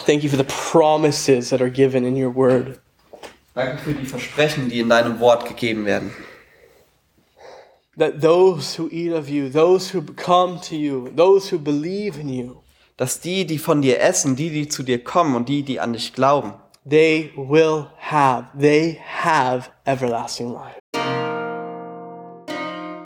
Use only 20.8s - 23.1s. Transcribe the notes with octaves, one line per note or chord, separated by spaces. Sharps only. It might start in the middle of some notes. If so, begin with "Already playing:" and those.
C3 F3 A#3 D#4 A#4
F3 D#4